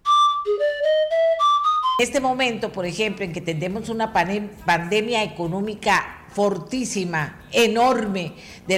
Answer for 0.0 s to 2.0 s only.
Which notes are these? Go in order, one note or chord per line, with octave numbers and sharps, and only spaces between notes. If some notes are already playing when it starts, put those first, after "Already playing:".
D6
G#4
D5
D#5
E5
D6
D#6
C6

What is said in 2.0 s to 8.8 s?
este momento, por ejemplo, en que tenemos una pandemia económica fortísima, enorme, de